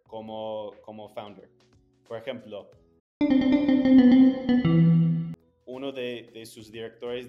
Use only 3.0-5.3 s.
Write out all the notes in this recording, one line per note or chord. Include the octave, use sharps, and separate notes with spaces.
D4
C4
C4
D4
C4
C4
B3
C4
B3
E3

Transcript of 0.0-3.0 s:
como, como founder. Por ejemplo,